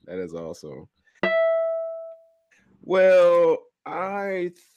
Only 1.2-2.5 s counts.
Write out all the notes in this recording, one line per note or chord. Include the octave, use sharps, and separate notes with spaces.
E5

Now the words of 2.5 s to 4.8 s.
Well, I